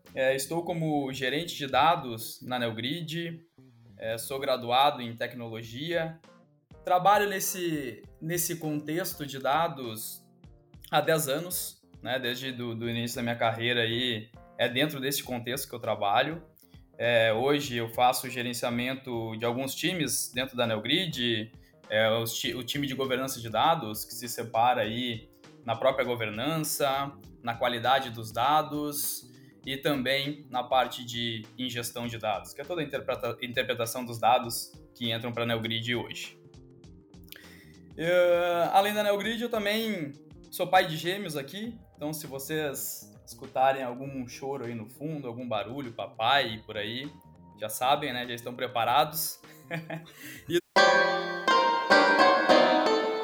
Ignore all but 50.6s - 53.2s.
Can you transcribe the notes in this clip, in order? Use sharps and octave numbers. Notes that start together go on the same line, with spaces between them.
F3 G4 C#5 D5 B5
A#4 C5
D4 G4 A#4 B4 C#5
C5 C#5 F#5
B3 C4 D#4 E4 D5
A4